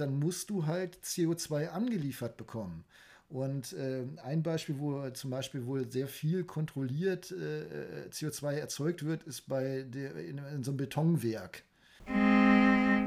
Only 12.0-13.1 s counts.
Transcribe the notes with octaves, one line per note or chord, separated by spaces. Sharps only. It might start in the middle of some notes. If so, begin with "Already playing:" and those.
G#3 C4